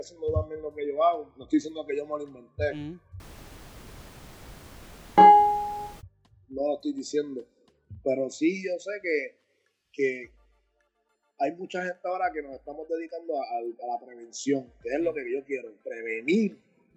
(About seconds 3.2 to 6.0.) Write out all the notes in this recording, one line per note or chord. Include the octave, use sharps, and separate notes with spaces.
G#4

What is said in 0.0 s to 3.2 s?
haciendo también lo que yo hago. No estoy diciendo que yo me lo inventé,